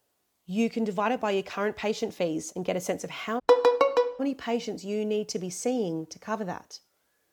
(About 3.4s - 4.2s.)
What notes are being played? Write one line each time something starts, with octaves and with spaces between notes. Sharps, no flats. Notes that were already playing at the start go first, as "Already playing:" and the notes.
B4
B4
C#5
B4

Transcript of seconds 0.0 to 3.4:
you can divide it by your current patient fees and get a sense of how